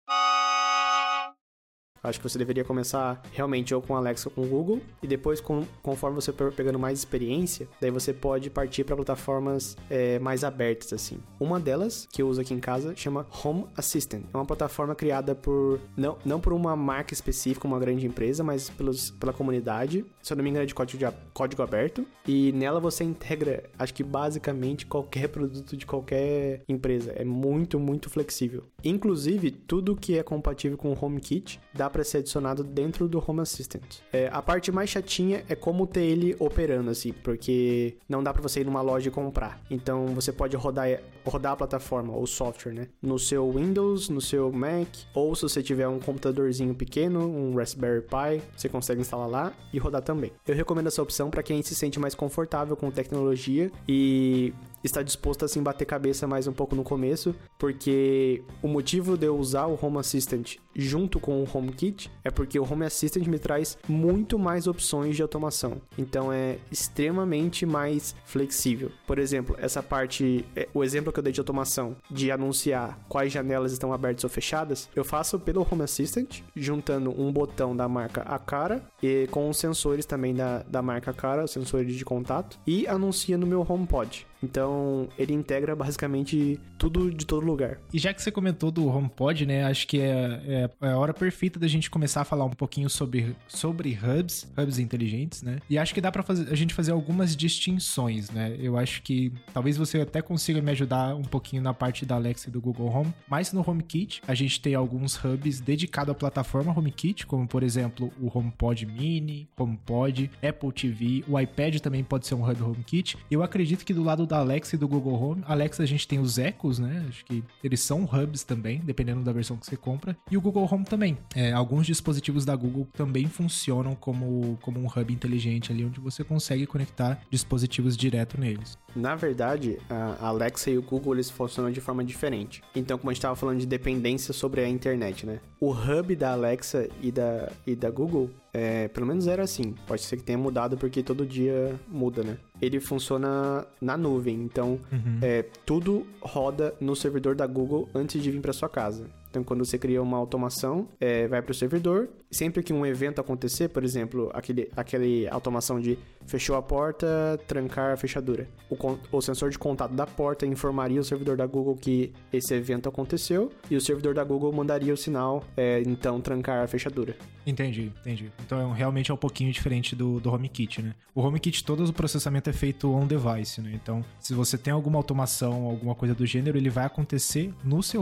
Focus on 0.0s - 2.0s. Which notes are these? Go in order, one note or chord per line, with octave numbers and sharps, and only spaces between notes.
C#4 F#5 D#6